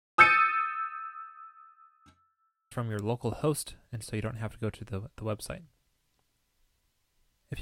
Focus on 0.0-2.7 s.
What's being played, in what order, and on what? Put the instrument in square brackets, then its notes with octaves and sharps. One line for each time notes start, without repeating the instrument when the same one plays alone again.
[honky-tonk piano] D#6 E6 G6 A6 C#7 D#7